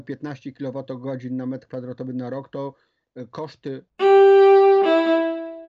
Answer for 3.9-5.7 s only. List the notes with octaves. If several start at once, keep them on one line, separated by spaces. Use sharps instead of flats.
G4
E4